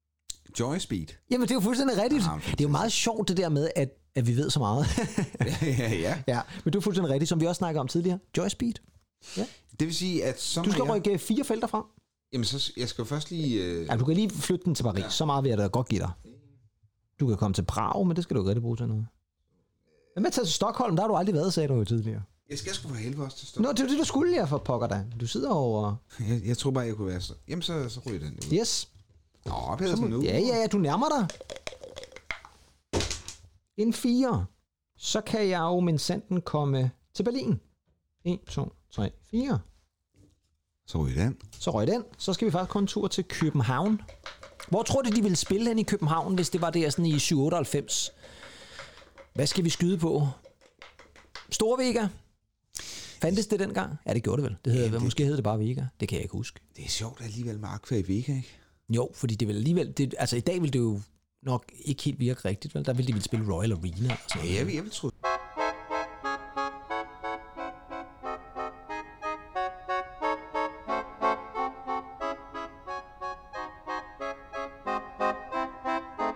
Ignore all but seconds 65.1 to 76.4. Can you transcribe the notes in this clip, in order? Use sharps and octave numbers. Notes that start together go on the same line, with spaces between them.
F#4 C5 E5 G#5
D#4 A4 C5 E5 G#5
D#4 A4 C5 E5 G#5
C#4 G#4 C#5 G#5
C#4 G#4 C#5 G#5
E4 A4 C#5 F#5
E4 A4 C#5 F#5
C#4 E4 C5 F#5
C#4 E4 C5 F#5
C4 F#4 A4 D#5
C4 F#4 A4 D#5
D#4 G#4 D#5 G#5
D#4 G#4 D#5 G#5
F#4 C#5 F#5
F#4 C#5 F#5
D#4 A4 C#5
D#4 A4 C#5
A3 C#4 F#4 A4 C5
A3 C#4 F#4 A4 C5
C4 F#4 A4
C4 F#4 A4
C#4 E4 G#4 C#5 E5
C#4 E4 G#4 C#5 E5
F#4 C#5 G#5
F#4 C#5 G#5
D#4 F#4 C5 D#5 G#5
D#4 F#4 C5 D#5 G#5
C#4 G#4 C#5 E5 G#5
C#4 G#4 C#5 E5 G#5
G#3 C4 F#4 C5 D#5
G#3 C4 F#4 C5 D#5
C4 E4 C5
C4 E4 C5
A3 C4 D#4 G#4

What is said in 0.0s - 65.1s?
Joy Speed. Jamen, det er jo fuldstændig rigtigt. Ah, det er jo meget sjovt det der med, at, at vi ved så meget. ja, ja. ja, men det er fuldstændig rigtigt, som vi også snakker om tidligere. Joy Speed. Ja. Det vil sige, at så Du skal jeg... rykke fire felter frem. Jamen, så jeg skal jo først lige... Øh... Ja, du kan lige flytte den til Paris. Så meget vil jeg da godt give dig. Du kan komme til Prag, men det skal du ikke rigtig bruge til noget. Hvad med at tage til Stockholm? Der har du aldrig været, sagde du jo tidligere. Jeg skal sgu for helvede også til Stockholm. Nå, det er det, du skulle jeg for pokker da. Du sidder over... Jeg, jeg tror bare, jeg kunne være så... Jamen, så, så ryger den ud. Yes. Nå, Pedersen, nu. ja, ja, ja, du nærmer dig. En 4. Så kan jeg jo min senden komme til Berlin. 1, 2, 3, 4. Så ryger den. Så røg den. Så skal vi faktisk kun en tur til København. Hvor tror du, de ville spille hen i København, hvis det var der sådan i 798? Hvad skal vi skyde på? Storvega? Fandtes det dengang? Ja, det gjorde det vel. Det hedder, ja, det... Måske hed det bare Vega. Det kan jeg ikke huske. Det er sjovt alligevel med Aqua i Vega, ikke? Jo, fordi det vil alligevel... Det, altså i dag vil det jo nok ikke helt virke rigtigt, vel? Der vil de ville spille Royal Arena og sådan Ja, jeg, vil, jeg vil tro